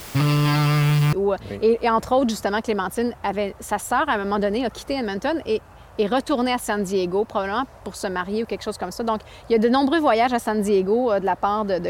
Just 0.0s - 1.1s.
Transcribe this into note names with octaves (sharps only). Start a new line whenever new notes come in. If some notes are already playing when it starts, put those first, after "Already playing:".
C#3
D3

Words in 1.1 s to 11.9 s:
Ou, et, et entre autres, justement, Clémentine avait sa sœur à un moment donné a quitté Edmonton et est retournée à San Diego, probablement pour se marier ou quelque chose comme ça. Donc, il y a de nombreux voyages à San Diego euh, de la part de,